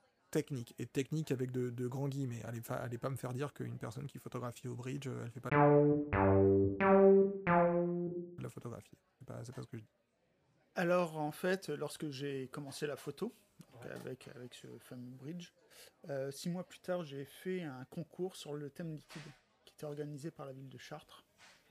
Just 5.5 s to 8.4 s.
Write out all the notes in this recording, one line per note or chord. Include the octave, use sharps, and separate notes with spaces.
D3
G2
G3
F3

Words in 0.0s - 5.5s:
technique. Et technique avec de, de grands guillemets. Allez, pas me faire dire qu'une personne qui photographie au bridge, euh, elle fait pas